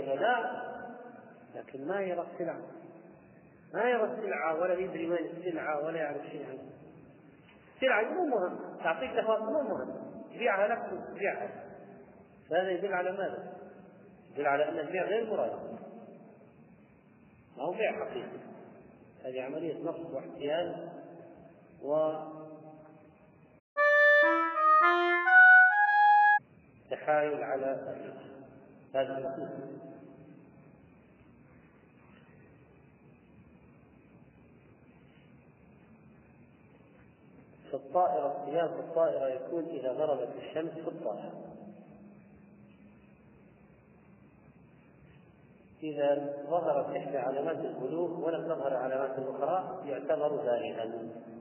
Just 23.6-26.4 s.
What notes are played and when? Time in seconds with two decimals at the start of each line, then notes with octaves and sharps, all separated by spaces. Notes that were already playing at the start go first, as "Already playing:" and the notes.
23.77 D5
24.24 E4
24.55 D#5
24.82 F4
25.26 F#5
25.71 G#5
25.87 G#5